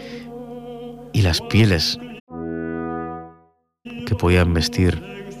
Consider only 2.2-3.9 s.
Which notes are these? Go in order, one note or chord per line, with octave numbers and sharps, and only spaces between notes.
E2 B3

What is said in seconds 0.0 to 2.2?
Y las pieles